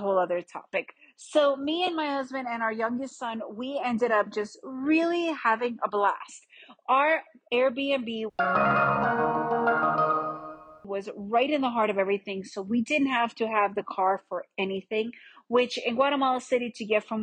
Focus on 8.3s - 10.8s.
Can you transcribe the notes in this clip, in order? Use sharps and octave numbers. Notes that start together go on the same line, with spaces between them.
F#3 F5
C#2 D#5
F5
C#2
D#5
C#2
A#3 F#5
D#3
D#3
A#3 F#5
D#3 F5
D#3 D#5
D#3 D#5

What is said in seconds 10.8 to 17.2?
was right in the heart of everything. So we didn't have to have the car for anything, which in Guatemala City to get from